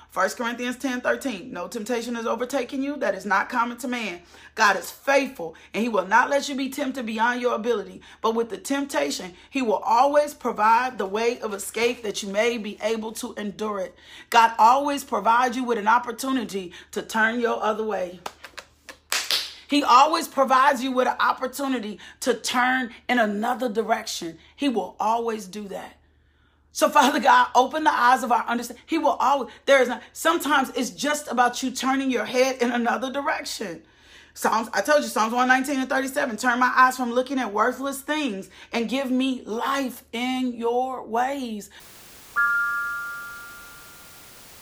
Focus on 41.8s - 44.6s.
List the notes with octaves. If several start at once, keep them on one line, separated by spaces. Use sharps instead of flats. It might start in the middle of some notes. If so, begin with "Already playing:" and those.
D6 F6 G#6